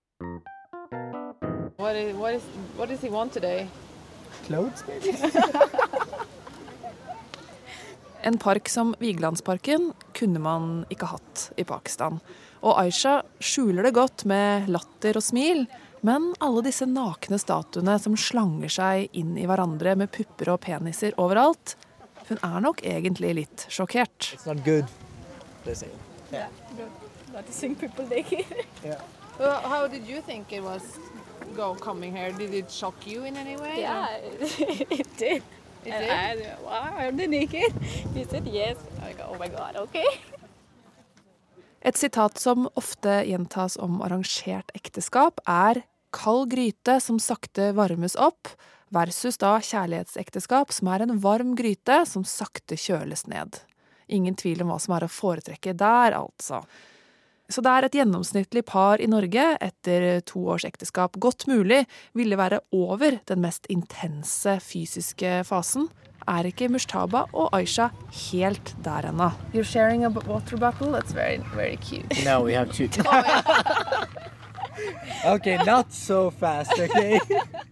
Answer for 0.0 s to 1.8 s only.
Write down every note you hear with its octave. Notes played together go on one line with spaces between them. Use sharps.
F2 A#5
G5
F4
B2 A#4 F5 A5
B3 D4 E5
F2 G#2 B2 D#3 E3 D#5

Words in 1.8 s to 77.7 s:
What is, what is, what does he want today? Clothes, maybe? En park som Vigelandsparken kunne man ikke hatt i Pakistan. Og Aisha skjuler det godt med latter og smil, men alle disse nakne statuene som slanger seg inn i hverandre med pupper og peniser overalt, hun er nok egentlig litt sjokkert. It's not good, they say. Noticing people naked. Well, how did you think it was go coming here? Did it shock you in any way? Yeah, it did. It And did? I, wow, I'm the naked? He said yes. I go, oh my god, okay. Et sitat som ofte gjentas om arrangert ekteskap, er 'kald gryte som sakte varmes opp', versus da kjærlighetsekteskap, som er en varm gryte som sakte kjøles ned. Ingen tvil om hva som er å foretrekke der, altså. Så det er et gjennomsnittlig par i Norge etter to års ekteskap godt mulig ville være over den mest intense fysiske fasen. Er ikke Mushtaba og Aisha helt der ennå? You're sharing a water bottle? That's very, very cute. No, we have to. okay, not so fast, okay?